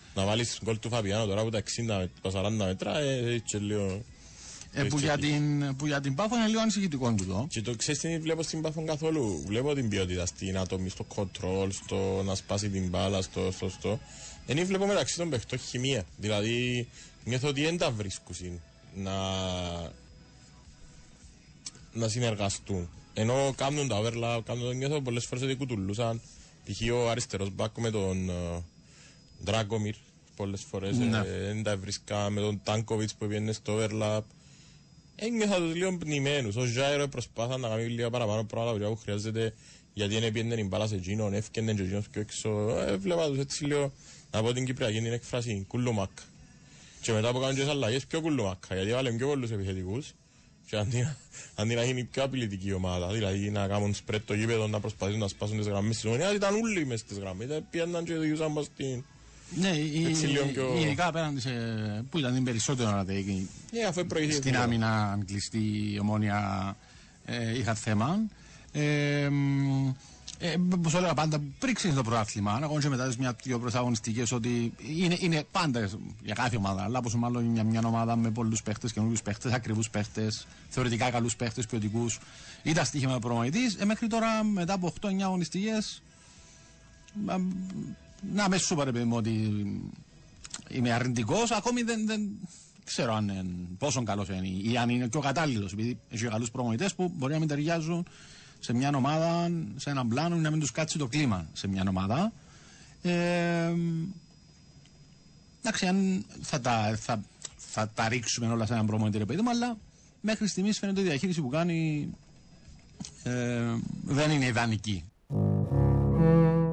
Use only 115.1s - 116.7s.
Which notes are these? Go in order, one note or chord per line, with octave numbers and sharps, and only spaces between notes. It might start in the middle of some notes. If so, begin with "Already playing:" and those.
G#1
C#2 G#2
E3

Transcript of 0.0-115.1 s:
Να βάλεις γκολ του Φαπιάνο τώρα από τα 60 με τα 40 μέτρα, ε, έτσι λίγο... Ε, που, για την, που για την πάφο είναι λίγο ανησυχητικό του το. Και το ξέρεις τι βλέπω στην Πάφον καθόλου. Βλέπω την ποιότητα στην άτομη, στο control, στο να σπάσει την μπάλα, στο στο στο. Δεν βλέπω μεταξύ των παιχτών χημεία. Δηλαδή νιώθω ότι δεν τα βρίσκουν να, να συνεργαστούν. Ενώ κάνουν τα overlap, κάνουν το νιώθω πολλές φορές ότι κουτουλούσαν. Π.χ. ο αριστερός μπακ με τον ε, Ντράγκομιρ πολλές φορές Ναι. ε, δεν τα βρίσκα με τον Τάνκοβιτς που πήγαινε στο overlap. Ένιωθα τους λίγο πνιγμένους. Ο Ζάιρο προσπάθα να κάνει λίγα παραπάνω πράγματα που χρειάζεται γιατί δεν έπιανε την μπάλα σε εκείνον, έφκαινε και εκείνος πιο έξω. Ε, βλέπα τους έτσι λίγο, να πω την Κυπριακή την έκφραση, κουλουμάκ. Και μετά που κάνουν και τις αλλαγές πιο κουλουμάκα, γιατί βάλουν πιο πολλούς επιθετικούς και αντί, να- αντί να γίνει πιο απειλητική η ομάδα, δηλαδή να κάνουν σπρέτ το γήπεδο, να προσπαθήσουν να σπάσουν τις γραμμές της ομονίας, ήταν όλοι μες στις γραμμές, ήταν πήγαιναν και διούσαν μας την... Ναι, η- Έτσι λίγο η- πιο- ειδικά απέναντι σε. που ήταν την περισσότερο ώρα εκεί. Ναι, αφού προηγήθηκε. Στην άμυνα, αν κλειστή η ομόνια ε, είχα θέμα. Ε, μ, ε, Όπως έλεγα πάντα, πριν ξεκινήσει το πρωτάθλημα, ακόμα και μετά τις μια-δυο πρωταγωνιστικές, ότι είναι, είναι πάντα για κάθε ομάδα. Αλλά πόσο μάλλον για μια ομάδα με πολλούς παίχτες, καινούριους παίχτες, ακριβούς παίχτες, θεωρητικά καλούς παίχτες, ποιοτικούς. Ήταν στοίχημα προμονητή. Ε, μέχρι τώρα, μετά από 8-9 αγωνιστικές, να μες σου ρε παιδί μου ότι είμαι αρνητικός. Ακόμη δεν, δεν ξέρω αν είναι, πόσο καλός είναι ή αν είναι και ο κατάλληλος. Επειδή έχει καλούς προμονητέ που μπορεί να μην ταιριάζουν σε μια ομάδα, σε έναν πλάνο ή να μην τους κάτσει το κλίμα σε μια ομάδα. Ε, εντάξει, αν θα τα, θα, θα τα ρίξουμε όλα σε έναν προμονητή, ρε παιδί μου, αλλά μέχρι στιγμής φαίνεται ότι η διαχείριση που κάνει ε, δεν είναι ιδανική.